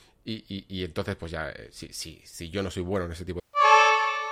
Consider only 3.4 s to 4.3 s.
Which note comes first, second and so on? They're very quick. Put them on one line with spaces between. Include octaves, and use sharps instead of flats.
D5 C#5 A4